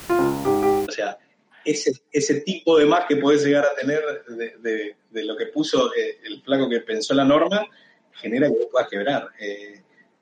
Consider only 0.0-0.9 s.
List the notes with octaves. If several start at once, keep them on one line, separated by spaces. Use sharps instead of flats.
F4
C#2
G#2 G4
G4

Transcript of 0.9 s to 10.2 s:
O sea, ese, ese tipo de más que puedes llegar a tener de, lo que puso eh, el flaco que pensó la norma, genera que puedas quebrar. Eh,